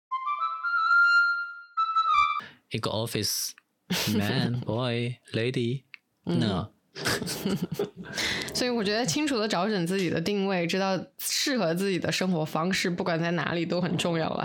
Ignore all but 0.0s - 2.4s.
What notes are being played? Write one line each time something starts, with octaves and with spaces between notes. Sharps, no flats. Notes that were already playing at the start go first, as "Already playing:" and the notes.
C6
D6
E6
F6
E6
F6
E6
E6
D#6
D6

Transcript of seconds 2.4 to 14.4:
一个 office man boy lady。嗯所以我觉得清楚的找准自己的定位，知道适合自己的生活方式，不管在哪里都很重要了。